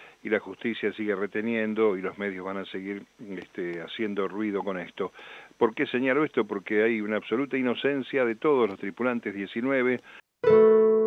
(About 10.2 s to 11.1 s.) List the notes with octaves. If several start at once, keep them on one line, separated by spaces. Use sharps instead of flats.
A3 F#4 A4 B4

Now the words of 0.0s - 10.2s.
y la justicia sigue reteniendo y los medios van a seguir este, haciendo ruido con esto. ¿Por qué señalo esto? Porque hay una absoluta inocencia de todos los tripulantes 19,